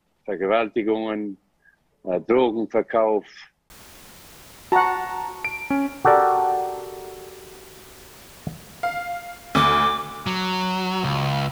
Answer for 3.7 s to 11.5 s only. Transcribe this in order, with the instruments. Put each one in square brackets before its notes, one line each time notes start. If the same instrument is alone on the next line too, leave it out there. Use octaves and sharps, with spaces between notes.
[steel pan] F#4 F#5 [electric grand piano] A5 A#5
[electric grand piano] D7
C#4
[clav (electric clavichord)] F#4 G4 A4 A#4 D5
[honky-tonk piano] F5
[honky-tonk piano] D2 [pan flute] D6
[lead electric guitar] F#3
C#2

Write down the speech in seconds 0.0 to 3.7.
Vergewaltigungen, äh, Drogenverkauf,